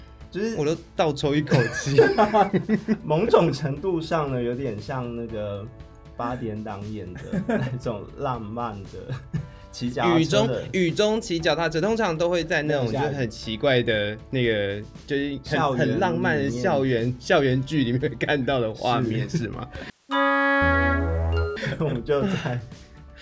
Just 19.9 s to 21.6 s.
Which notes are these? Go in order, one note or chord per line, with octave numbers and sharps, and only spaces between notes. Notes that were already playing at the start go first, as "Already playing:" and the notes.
C#4 C#5 B5 D#6
E2
G#4 F6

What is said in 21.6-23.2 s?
我们就在，